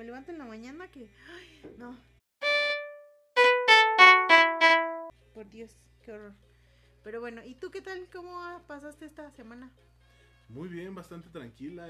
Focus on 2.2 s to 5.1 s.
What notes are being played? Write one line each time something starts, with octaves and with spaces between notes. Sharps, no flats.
D5
B4
A4
F#4
E4
E4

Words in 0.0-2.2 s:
me levanto en la mañana que, ay, no,